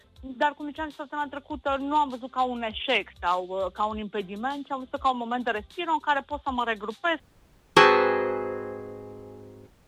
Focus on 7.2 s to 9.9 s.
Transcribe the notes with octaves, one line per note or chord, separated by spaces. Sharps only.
G#2 C4 F#4 G#4 B4 A5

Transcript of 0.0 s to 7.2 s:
dar cum ziceam săptămâna trecută, nu am văzut ca un eșec sau uh, ca un impediment, ci am văzut ca un moment de respiro în care pot să mă regrupez,